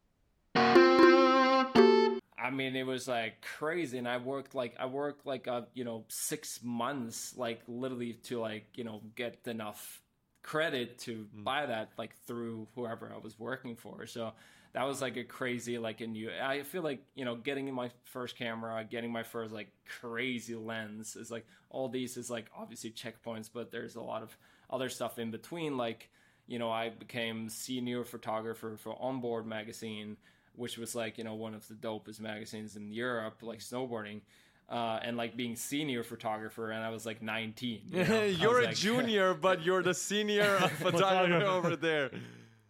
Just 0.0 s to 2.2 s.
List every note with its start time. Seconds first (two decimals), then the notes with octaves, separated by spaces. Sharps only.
0.56 A#3 F#4
0.75 C4 F4
0.99 E4 F4
1.76 A#3 F#4 G4 A4